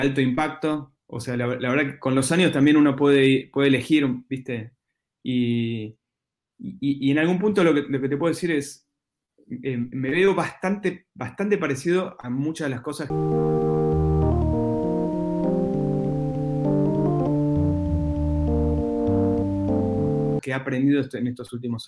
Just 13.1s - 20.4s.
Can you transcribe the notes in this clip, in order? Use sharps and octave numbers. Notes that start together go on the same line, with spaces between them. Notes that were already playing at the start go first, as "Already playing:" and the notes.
Already playing: D#3 G4
A#3
D#3
D#2
A#2 D#4
F4
D#4
A#3
F3
F3
G3 C4
D3
D3
D3
G3 D4
D#4
D3
F4
C4
D3 D4
F2
D#2
D#2
A#3
A#3
G2
G2
A3 C4
D3